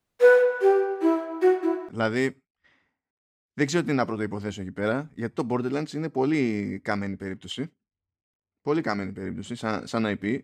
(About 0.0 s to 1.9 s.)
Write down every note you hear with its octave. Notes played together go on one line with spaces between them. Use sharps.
B4
G4
E4
F#4
E4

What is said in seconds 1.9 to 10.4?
Δηλαδή, δεν ξέρω τι να πρωτοϋποθέσω εκεί πέρα, γιατί το Borderlands είναι πολύ καμένη περίπτωση. Πολύ καμένη περίπτωση, σαν, σαν IP.